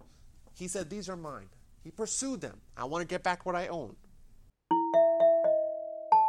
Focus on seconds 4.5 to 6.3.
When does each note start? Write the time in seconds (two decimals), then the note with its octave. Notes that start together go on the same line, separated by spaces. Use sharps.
4.71 E4
4.94 E5
5.20 E5
5.44 D#5
6.12 A5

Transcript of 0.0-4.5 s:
He said, These are mine. He pursued them. I want to get back what I own.